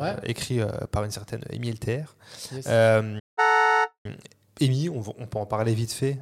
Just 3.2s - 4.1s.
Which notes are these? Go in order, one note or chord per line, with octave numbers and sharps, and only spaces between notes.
A4 F#5 A#5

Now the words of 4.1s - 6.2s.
Euh, Émilie, on, peut en parler vite fait.